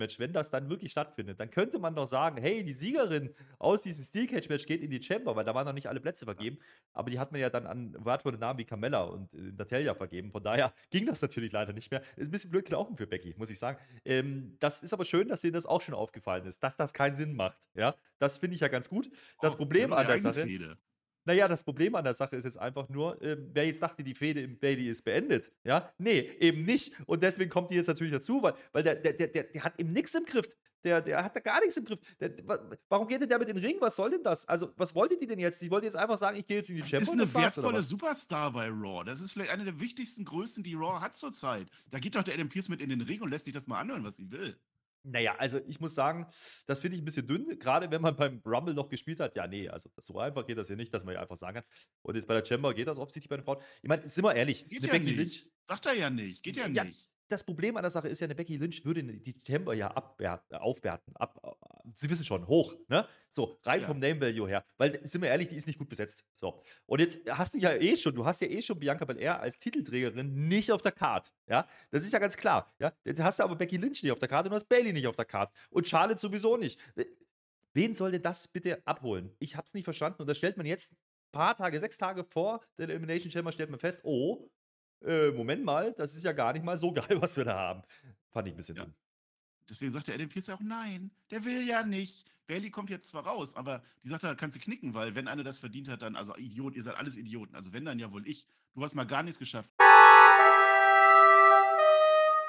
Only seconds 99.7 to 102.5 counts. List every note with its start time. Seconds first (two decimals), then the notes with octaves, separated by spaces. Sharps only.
99.80 G4 A4 B4 G#5 A#5 C#6
100.39 G4 E5
101.78 D#5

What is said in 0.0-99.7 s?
Match, wenn das dann wirklich stattfindet, dann könnte man doch sagen, hey, die Siegerin aus diesem Steel Cage Match geht in die Chamber, weil da waren noch nicht alle Plätze vergeben. Aber die hat man ja dann an wertvolle Namen wie Carmella und äh, Natalia vergeben. Von daher ging das natürlich leider nicht mehr. Ist ein bisschen blöd gelaufen für Becky, muss ich sagen. Ähm, das ist aber schön, dass denen das auch schon aufgefallen ist, dass das keinen Sinn macht. Ja, das finde ich ja ganz gut. Das Oh, Problem an der Sache. Fehde. Naja, das Problem an der Sache ist jetzt einfach nur, ähm, wer jetzt dachte, die Fehde im Bailey ist beendet, ja, nee, eben nicht. Und deswegen kommt die jetzt natürlich dazu, weil, weil der, der, der, der, hat eben nichts im Griff. Der, der hat da gar nichts im Griff. Der, wa- warum geht denn der mit in den Ring? Was soll denn das? Also, was wollte die denn jetzt? Die wollte jetzt einfach sagen, ich gehe jetzt in die Das ist und eine das war's, oder wertvolle? Superstar bei Raw. Das ist vielleicht eine der wichtigsten Größen, die Raw hat zurzeit. Da geht doch der Adam Pierce mit in den Ring und lässt sich das mal anhören, was sie will. Naja, also ich muss sagen, das finde ich ein bisschen dünn, gerade wenn man beim Rumble noch gespielt hat. Ja, nee, also so einfach geht das hier nicht, dass man ja einfach sagen kann. Und jetzt bei der Chamber geht das offensichtlich bei den Frauen. Ich meine, sind wir ehrlich, Geht ja Becky nicht. Lynch, Sagt er ja nicht. Geht ja, Ja, nicht. Das Problem an der Sache ist ja, eine Becky Lynch würde die Chamber ja abwerten, aufwerten. Ab, Sie wissen schon, hoch, ne? So, rein ja. vom Name Value her. Weil, sind wir ehrlich, die ist nicht gut besetzt. So. Und jetzt hast du ja eh schon, du hast ja eh schon Bianca Belair als Titelträgerin nicht auf der Card. Ja, das ist ja ganz klar. Ja, jetzt hast du aber Becky Lynch nicht auf der Card und du hast Bailey nicht auf der Card. Und Charlotte sowieso nicht. Wen soll denn das bitte abholen? Ich hab's nicht verstanden. Und das stellt man jetzt ein paar Tage, sechs Tage vor der Elimination Chamber, stellt man fest, oh, äh, Moment mal, das ist ja gar nicht mal so geil, was wir da haben. Fand ich ein bisschen ja. dumm. Deswegen sagt der Adam Pearce ja auch, nein, der will ja nicht. Bailey kommt jetzt zwar raus, aber die sagt, da kannst du knicken, weil wenn einer das verdient hat, dann, also Idiot, ihr seid alles Idioten. Also wenn dann ja wohl ich. Du hast mal gar nichts geschafft.